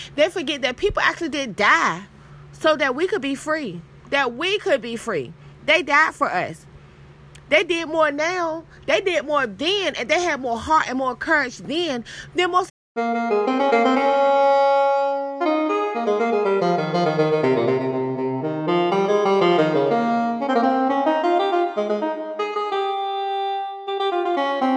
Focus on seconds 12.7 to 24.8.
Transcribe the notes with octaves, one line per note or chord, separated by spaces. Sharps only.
A#3
A#3
G#3
C4
C#4
A#3
C4
C#4
F4
D#4
G#4
A#3
G#3
A#3
G#3
G3
F3
D#3
F3
D#3
D#3
D#3
C3
A#2
C3
C3
C3
C3
D#3
F3
G3
G#3
G3
F3
D#3
C#3
A#3
C#4
C4
A#3
C4
C#4
D#4
F4
G4
F4
G#3
G#3
D#4
G#4
G#4
G4
G4
G4
F4
F4
C#4
C4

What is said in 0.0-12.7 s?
they forget that people actually did die so that we could be free that we could be free. They died for us. They did more now. They did more then, and they had more heart and more courage then than most